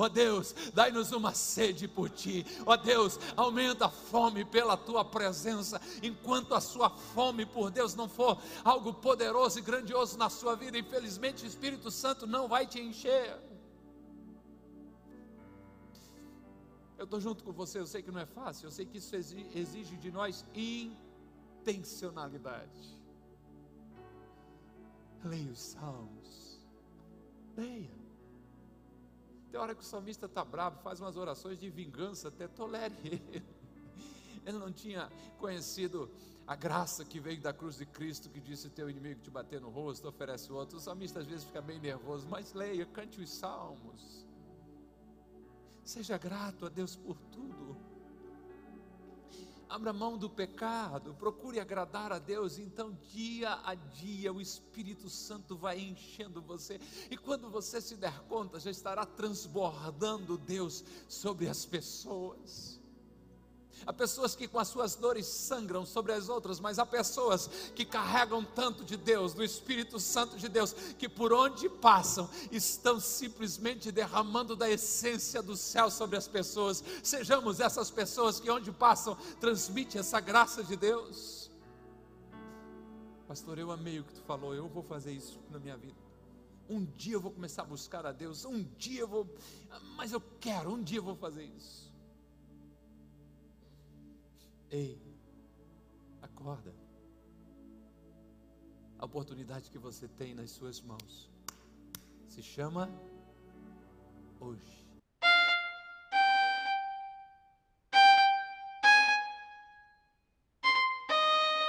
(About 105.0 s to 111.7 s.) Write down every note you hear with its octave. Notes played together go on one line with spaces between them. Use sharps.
F5
G5
G5
G#5
C6
D#5